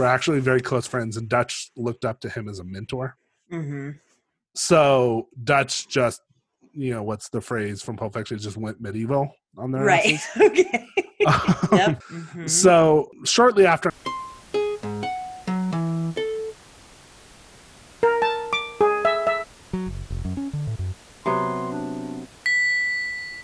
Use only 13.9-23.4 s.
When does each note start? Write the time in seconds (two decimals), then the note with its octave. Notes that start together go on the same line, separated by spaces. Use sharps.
14.06 C6
14.54 G#4
14.83 G#2
15.03 F#5
15.47 F#3
15.73 E3
16.17 A4
18.03 A#4
18.22 A5
18.53 D6
18.81 G#4
19.05 E5
19.27 E5
19.73 F#3
19.86 F#1
20.10 F1
20.25 F#2
20.37 C#4
20.53 D3
20.67 A2
20.79 F#2
21.26 C3 F#3 B3 C6
21.71 D4
22.46 B6